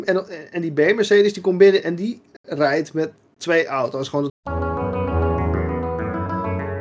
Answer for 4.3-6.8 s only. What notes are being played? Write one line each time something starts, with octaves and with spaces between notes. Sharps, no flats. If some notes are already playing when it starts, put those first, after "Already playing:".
E2 C#4
C#4
F#2 B3
B3
E2 C#4
C#4
E2 F#3
F#2
B3
B3
F#2 A2
E4
F#2 E4
A3
C#3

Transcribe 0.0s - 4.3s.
En, en die B-Mercedes die komt binnen en die rijdt met twee auto's gewoon de